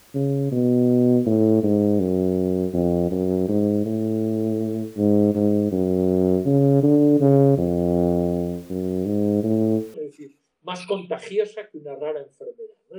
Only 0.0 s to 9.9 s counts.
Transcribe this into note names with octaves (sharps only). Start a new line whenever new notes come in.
C#3
B2
A2
G#2
F#2
F2
F#2
G#2
A2
G#2
G#2
F#2
C#3
D3
C#3
F2
F#2
G#2
A2